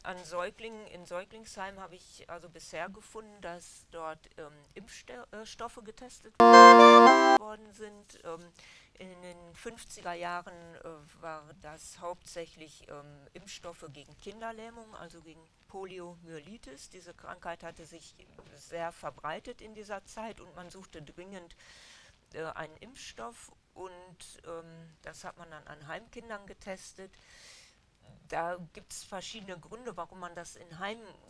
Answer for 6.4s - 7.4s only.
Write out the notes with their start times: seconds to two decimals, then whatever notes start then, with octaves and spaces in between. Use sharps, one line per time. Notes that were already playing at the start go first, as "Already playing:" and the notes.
Already playing: A#3 F4
6.53 C5 C6
6.79 D5 D6
7.06 C4 E4 G4 C5 C6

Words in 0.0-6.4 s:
An Säuglingen, in Säuglingsheim habe ich also bisher gefunden, dass dort ähm, Impfstoffe äh, getestet